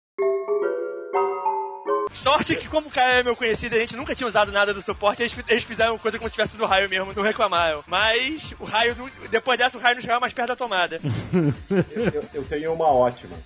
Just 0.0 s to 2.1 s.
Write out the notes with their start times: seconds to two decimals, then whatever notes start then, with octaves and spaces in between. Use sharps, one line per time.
0.18 G4 E5
0.48 G#4
0.62 F4 B4 C#5
1.13 G4 C#5 F#5 A#5 B5 D#6
1.45 A5
1.85 E4 G#4 C#5 C6